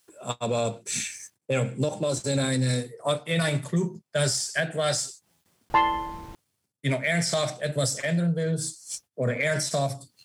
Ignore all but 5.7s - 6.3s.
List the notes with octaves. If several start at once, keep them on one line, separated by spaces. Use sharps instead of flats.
E4 A5 C6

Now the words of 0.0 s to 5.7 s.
aber know, nochmals in, eine, in ein Club, das etwas